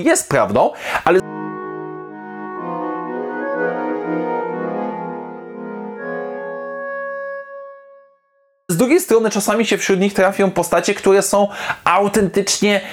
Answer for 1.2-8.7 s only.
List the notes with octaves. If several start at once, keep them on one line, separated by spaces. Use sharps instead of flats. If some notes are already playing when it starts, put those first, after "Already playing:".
Already playing: D#3 G#3 D#4 F#4
D#3 G#3 D#4
D#3 G#3 D#4 F#4
F3 B3 D#4 F4
F#4
F3 B3 D#4 F#4
G#4
B4
C#5
F3 B3 D#4 B4
G#4
A#4
A#4
G#4
F3 B3 D#4 A#4
F3 G#3 B3 F#4
G#4
G#4
A#4
F3 G#3 B3
F3 G#3 B3
F3 G#3 B3 C#5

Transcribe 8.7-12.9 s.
z drugiej strony czasami się wśród nich trafią postacie, które są autentycznie